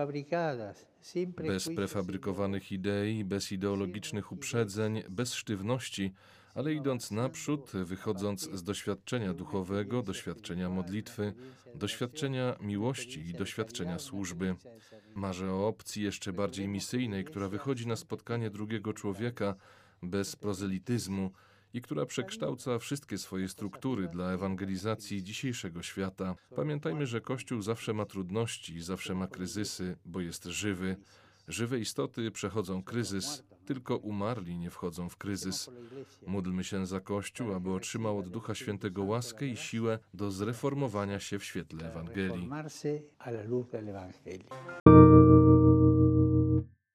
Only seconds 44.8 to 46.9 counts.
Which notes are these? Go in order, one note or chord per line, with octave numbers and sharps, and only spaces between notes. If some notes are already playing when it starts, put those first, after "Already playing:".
F2 B2 D#4 A#4 D6